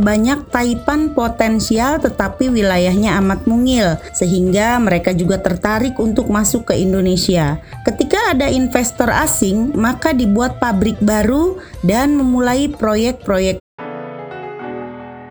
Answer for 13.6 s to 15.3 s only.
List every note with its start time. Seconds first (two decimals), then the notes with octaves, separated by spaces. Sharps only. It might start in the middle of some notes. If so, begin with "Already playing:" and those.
13.78 C#3 E3 B3 D4 A4
14.19 G#4
14.31 F#4
14.43 G#4
14.59 E2 B2 G#3 D4 F#4
14.81 G#4
15.00 F#4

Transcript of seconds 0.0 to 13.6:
banyak taipan potensial tetapi wilayahnya amat mungil sehingga mereka juga tertarik untuk masuk ke Indonesia. Ketika ada investor asing, maka dibuat pabrik baru dan memulai proyek-proyek